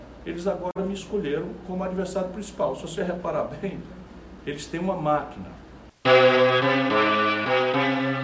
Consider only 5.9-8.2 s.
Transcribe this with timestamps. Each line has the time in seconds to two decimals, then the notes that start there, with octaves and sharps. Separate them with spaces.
6.05 B2
6.62 C3
6.90 G#2
7.46 B2
7.74 C3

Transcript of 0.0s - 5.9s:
eles agora me escolheram como adversário principal. Se você reparar bem, eles têm uma máquina